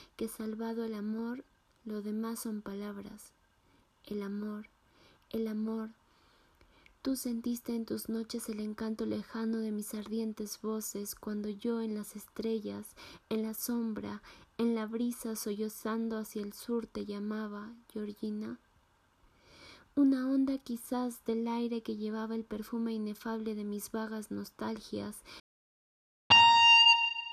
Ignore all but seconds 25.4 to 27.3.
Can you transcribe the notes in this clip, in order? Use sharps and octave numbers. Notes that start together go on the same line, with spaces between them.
A#5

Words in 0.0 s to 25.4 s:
que salvado el amor, lo demás son palabras. El amor, el amor, Tú sentiste en tus noches el encanto lejano de mis ardientes voces cuando yo en las estrellas, en la sombra, en la brisa sollozando hacia el sur te llamaba, Georgina. Una onda quizás del aire que llevaba el perfume inefable de mis vagas nostalgias